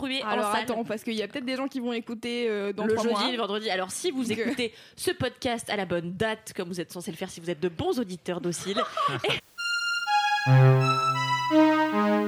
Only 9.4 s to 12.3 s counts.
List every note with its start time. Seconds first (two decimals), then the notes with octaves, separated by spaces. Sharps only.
9.57 F6
10.06 G#5
10.46 C3
10.80 E6
11.14 B5
11.50 D#4
11.92 G#3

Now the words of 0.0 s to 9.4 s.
ruer Alors en salle. attends, parce qu'il y a peut-être des gens qui vont écouter euh, dans le trois jeudi mois. le vendredi. Alors si vous Donc, écoutez ce podcast à la bonne date, comme vous êtes censé le faire si vous êtes de bons auditeurs dociles,